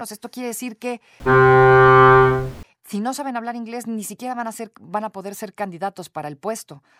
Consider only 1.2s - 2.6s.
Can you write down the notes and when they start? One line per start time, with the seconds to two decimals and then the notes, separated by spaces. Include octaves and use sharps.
1.27 C3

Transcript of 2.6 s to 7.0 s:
si no saben hablar inglés, ni siquiera van a, ser, van a poder ser candidatos para el puesto.